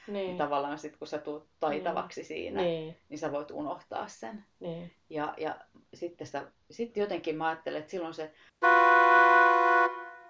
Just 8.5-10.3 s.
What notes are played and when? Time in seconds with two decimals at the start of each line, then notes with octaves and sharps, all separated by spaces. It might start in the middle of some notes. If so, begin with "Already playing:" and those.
8.63 F4 F#4 B4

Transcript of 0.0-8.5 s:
Niin. Niin, Tavallaan sitten, kun sä tulet taitavaksi siinä, niin. niin, niin sä voit unohtaa sen. niin, Ja, ja sitten, sitä, sitten jotenkin mä ajattelen, että silloin se